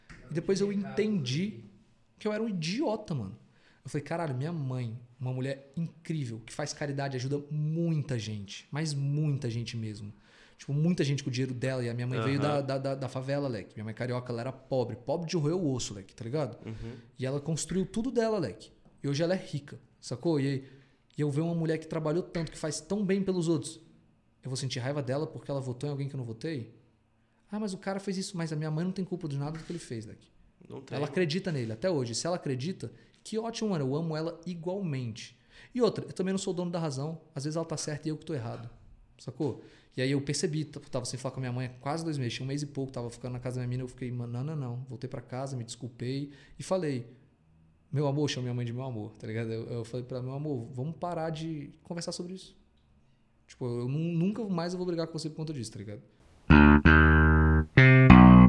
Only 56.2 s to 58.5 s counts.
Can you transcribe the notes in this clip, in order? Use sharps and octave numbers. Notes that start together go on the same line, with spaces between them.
D2
D#2
C3
B1